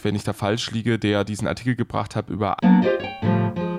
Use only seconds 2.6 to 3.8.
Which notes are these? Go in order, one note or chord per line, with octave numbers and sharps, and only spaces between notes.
F#3 A#3 B3 D4
F4 G4 A4 C5 D5 D#5
C#5 G5
A2 C#3 F3 G3
F3 G#3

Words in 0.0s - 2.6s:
wenn ich da falsch liege, der diesen Artikel gebracht hat über